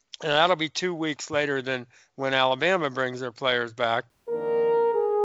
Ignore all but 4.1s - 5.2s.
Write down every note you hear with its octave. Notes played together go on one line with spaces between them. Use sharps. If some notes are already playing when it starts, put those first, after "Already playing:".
F2 D#3 A#3 D4 A#4
G#4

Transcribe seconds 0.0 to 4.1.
And that'll be two weeks later than when Alabama brings their players back.